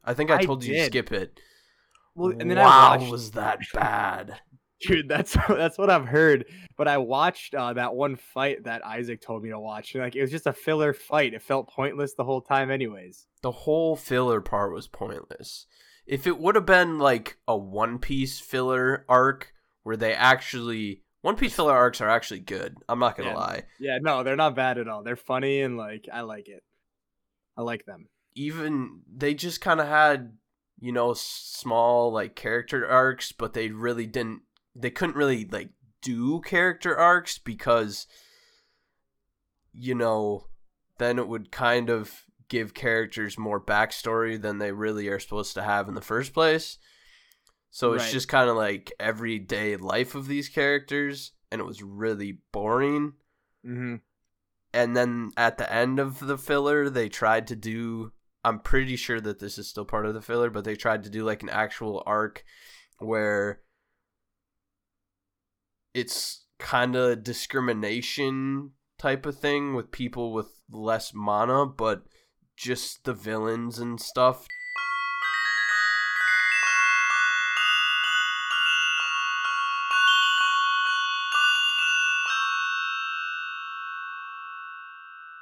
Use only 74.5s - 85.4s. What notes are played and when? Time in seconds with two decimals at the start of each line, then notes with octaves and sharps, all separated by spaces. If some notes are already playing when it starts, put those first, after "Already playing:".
Already playing: B6
74.76 C#6 F6
75.22 D#6 G6 B6
75.34 A#6
75.45 G#6
75.57 G#6
75.69 D#6 F#6 A#6
76.16 D#6 F#6 B6
76.28 C7
76.40 C7
76.52 E7
76.63 C#6 F6
77.10 D6 F#6
77.57 D#6 F#6 F7
78.04 D#6 F#6 F#7
78.51 D6 F6 F7
78.66 E7
78.82 F7
78.98 C#6 F6
79.45 C#6 F6
79.91 C#6 F#6 F7
80.08 G7
80.22 F#7
80.38 C#6 F#6
80.85 C#6 F#6
81.32 D6 F#6 F7
81.55 F7
81.69 F7
81.79 D6 F6 E7
82.26 C#6 E6 G6